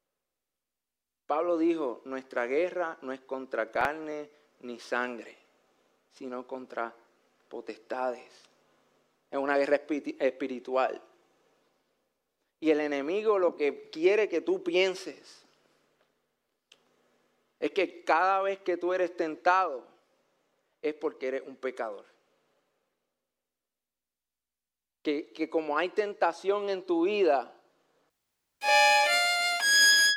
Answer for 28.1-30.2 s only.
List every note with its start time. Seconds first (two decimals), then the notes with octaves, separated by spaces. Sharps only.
28.64 D5 G#5
29.09 F5
29.62 G#6